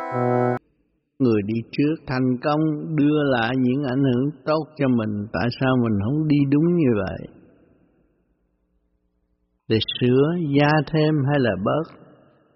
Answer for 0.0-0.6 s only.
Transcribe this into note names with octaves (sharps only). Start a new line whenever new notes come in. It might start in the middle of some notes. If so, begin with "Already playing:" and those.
Already playing: C4 E4 B4 F#5
B2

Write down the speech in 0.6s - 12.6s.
Người đi trước thành công đưa lại những ảnh hưởng tốt cho mình, tại sao mình không đi đúng như vậy? Để sửa, gia thêm hay là bớt